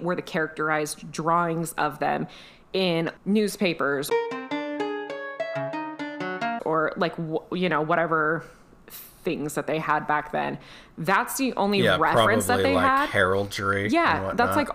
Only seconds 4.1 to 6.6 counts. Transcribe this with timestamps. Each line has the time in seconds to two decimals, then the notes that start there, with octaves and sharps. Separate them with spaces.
4.11 A#4
4.31 C4
4.51 D4
4.80 G#4
5.10 C#5
5.40 E5
5.55 C#3
5.73 D#4
5.99 D4
6.20 F#3
6.41 A#3